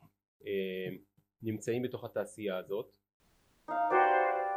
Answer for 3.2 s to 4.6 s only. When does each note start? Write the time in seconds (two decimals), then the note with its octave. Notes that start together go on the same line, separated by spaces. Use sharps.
3.68 D#4 F5
3.90 F#4 G4 B4 C5 D5